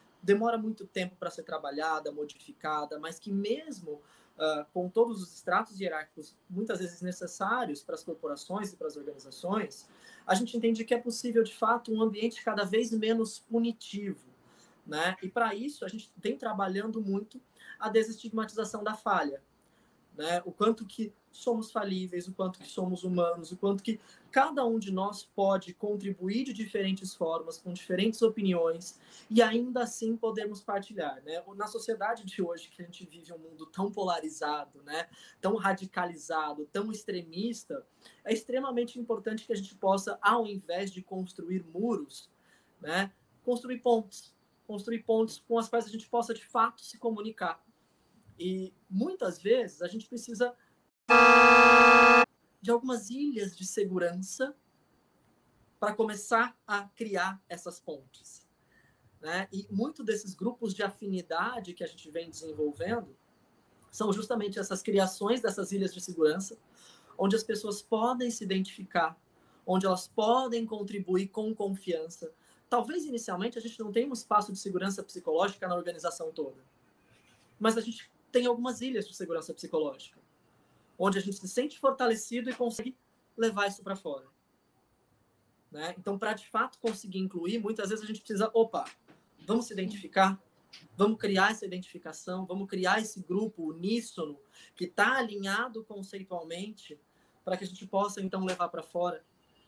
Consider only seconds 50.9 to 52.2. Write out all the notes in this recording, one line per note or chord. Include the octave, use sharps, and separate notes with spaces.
A#3 B3 G#5 A5